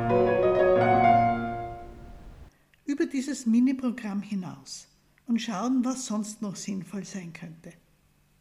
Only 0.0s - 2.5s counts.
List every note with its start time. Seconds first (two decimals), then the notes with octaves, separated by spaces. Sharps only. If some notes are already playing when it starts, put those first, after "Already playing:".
Already playing: A#2
0.09 F#3 B4
0.26 F#3 C#5
0.43 F#3 D#5
0.55 D#5
0.59 F#3 C#5
0.76 A#2
0.81 F#5
0.93 A#2
1.04 F5
1.09 A#2